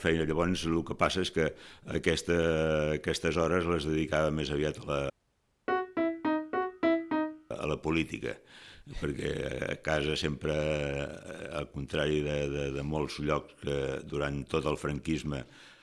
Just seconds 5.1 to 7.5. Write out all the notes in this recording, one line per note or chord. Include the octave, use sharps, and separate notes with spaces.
F#4
E4
D#4
F#4
E4
D#4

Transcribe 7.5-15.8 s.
a la política perquè a casa sempre, al contrari de, de, de molts llocs que durant tot el franquisme